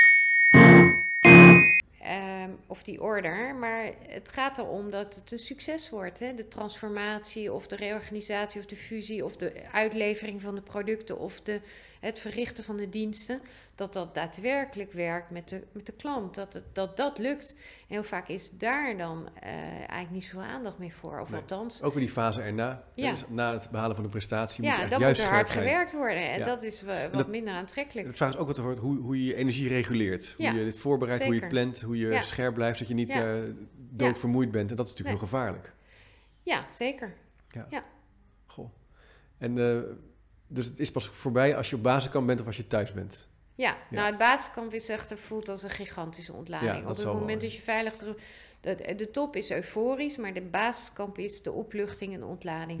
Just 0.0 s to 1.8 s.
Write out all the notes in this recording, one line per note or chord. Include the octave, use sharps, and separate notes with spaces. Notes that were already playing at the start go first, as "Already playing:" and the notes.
Already playing: A#6 C#7
F2 C#3 F3 A#3 F4
F2 C#3 F3 A#3 F4 C7 D#7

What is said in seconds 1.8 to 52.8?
Um, of die order. Maar het gaat erom dat het een succes wordt. Hè? De transformatie of de reorganisatie of de fusie of de uitlevering van de producten of de, het verrichten van de diensten. Dat dat daadwerkelijk werkt met de, met de klant. Dat, het, dat dat lukt. En heel vaak is daar dan uh, eigenlijk niet zoveel aandacht meer voor. Of althans. Ook weer die fase erna. Ja. Dus na het behalen van de prestatie. Ja, moet dan juist moet er hard gewerkt worden. En dat is wat dat, minder aantrekkelijk. Het vraag is ook wat hoe, hoe je je energie reguleert. Hoe je dit voorbereidt, hoe je plant, hoe je scherp blijft, dat je niet ja. uh, doodvermoeid bent. En dat is natuurlijk heel gevaarlijk. Ja, zeker. Ja. ja. Goh. En uh, dus het is pas voorbij als je op basiskamp bent of als je thuis bent. Ja, nou het basiskamp is echt voelt als een gigantische ontlading. op het moment dat je veilig. De, de top is euforisch, maar de basiskamp is de opluchting en de ontlading.